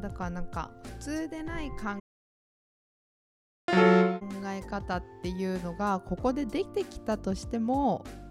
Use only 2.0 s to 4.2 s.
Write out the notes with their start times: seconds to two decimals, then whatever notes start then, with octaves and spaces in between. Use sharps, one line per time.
3.68 F4
3.73 F#3
3.77 A4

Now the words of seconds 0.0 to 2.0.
だからなんか普通でない考